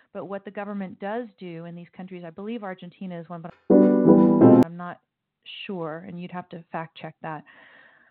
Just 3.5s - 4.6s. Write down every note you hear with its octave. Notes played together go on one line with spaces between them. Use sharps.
G3 B3 D4 F#4
E3 G3 B3
B2 G#3 C4 F4 A4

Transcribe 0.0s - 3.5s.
But what the government does do in these countries, I believe Argentina is one, but